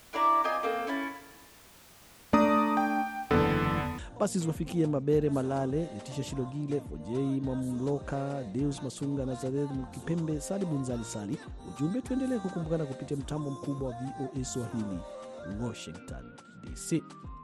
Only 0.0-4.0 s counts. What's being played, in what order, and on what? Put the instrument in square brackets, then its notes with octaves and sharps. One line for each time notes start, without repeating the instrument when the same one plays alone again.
[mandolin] D4 E4 D5 A#5
C4 F4 D#5 G#5
A#3 C4 A4
C#4 E4 A5
[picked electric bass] A3 D4 [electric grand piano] D5 A#5 D#6
[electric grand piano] G5
[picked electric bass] F#1 E2 [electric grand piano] D3 B3 A4